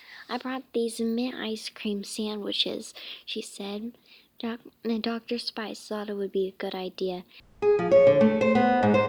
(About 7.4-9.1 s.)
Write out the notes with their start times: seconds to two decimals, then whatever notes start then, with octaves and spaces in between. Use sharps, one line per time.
7.62 G#4
7.79 F3
7.91 C#5
8.07 D3
8.21 A3
8.41 C5
8.55 B3
8.83 G#2
8.94 C5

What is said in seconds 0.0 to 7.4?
I brought these mint ice cream sandwiches, she said. Doc, Dr. Spice thought it would be a good idea